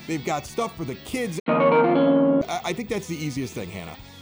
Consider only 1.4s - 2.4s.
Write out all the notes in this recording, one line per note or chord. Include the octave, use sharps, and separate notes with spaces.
F2 D#3 A#3 D#5
C#5
A#4
F4
C#4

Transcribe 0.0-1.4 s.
They've got stuff for the kids.